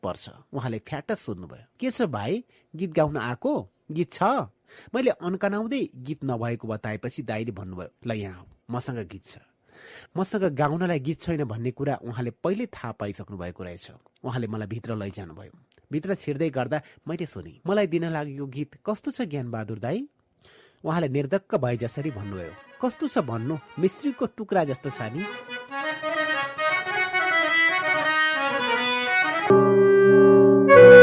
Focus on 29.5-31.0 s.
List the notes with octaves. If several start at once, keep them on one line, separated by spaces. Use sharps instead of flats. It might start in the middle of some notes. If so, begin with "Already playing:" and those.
Already playing: B2 G3 C#4 G4
B2 G3 C#4
C#5
A#2 F#3 B3 B4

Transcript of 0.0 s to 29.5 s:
पर्छ। उहाँले फ्याट सोध्नुभयो के छ भाइ? गीत गाउन आएको? गीत छ? मैले अन्कनाउँदै गीत नभएको बताएपछि दाईले भन्नुभयो ल यहाँ मसँग गीत छ। मसँग गाउनलाई गीत छैन भन्ने कुरा उहाँले पहिले थाहा पाइसक्नु भएको रहेछ। उहाँले मलाई भित्र लैजानुभयो। भित्र छिर्दै गर्दा मैले सुने मलाई दिन लागेको गीत कस्तो छ ज्ञान बहादुर दाई? उहाँले निर्धक्क भए जसरी भन्नुभयो कस्तो छ भन्नु? मिस्त्रीको टुक्रा जस्तो छ नि।